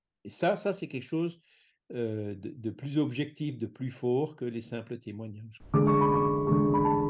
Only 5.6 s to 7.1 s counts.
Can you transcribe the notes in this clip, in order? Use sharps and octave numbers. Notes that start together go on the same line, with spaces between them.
D3 G#3 D6
C#6
B5
C#6
D3 G#3 C#6
B5
A5